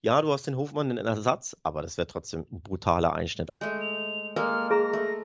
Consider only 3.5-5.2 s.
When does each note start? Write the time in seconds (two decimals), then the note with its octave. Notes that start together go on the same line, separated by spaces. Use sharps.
3.61 G#3 A3 G6
3.81 F7
4.36 G#3 A#3 A4 A#4 F6
4.71 G#4 A#5 A#6
4.93 A3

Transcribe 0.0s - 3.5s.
Ja, du hast den Hofmann in Ersatz, aber das wäre trotzdem ein brutaler Einschnitt.